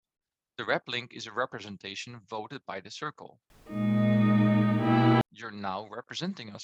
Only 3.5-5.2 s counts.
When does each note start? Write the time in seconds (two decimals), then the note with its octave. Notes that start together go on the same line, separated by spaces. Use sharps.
3.72 A#2 G#3 D#4
4.79 B2 A#3 E4 G4